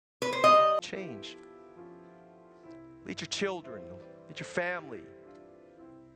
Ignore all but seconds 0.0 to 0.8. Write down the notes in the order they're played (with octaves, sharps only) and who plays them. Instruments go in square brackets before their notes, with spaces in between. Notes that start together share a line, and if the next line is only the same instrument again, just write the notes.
[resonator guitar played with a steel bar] B4
C5
G3 D#5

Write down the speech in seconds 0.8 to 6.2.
change. Lead your children, lead your family.